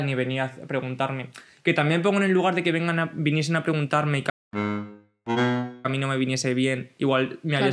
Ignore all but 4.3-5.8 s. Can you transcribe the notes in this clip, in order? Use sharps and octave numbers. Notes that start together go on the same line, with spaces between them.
G#2
A#2
B2